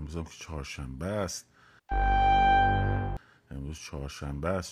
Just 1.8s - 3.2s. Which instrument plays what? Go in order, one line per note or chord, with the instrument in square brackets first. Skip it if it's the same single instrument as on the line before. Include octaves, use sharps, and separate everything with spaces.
[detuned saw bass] G1 [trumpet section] G5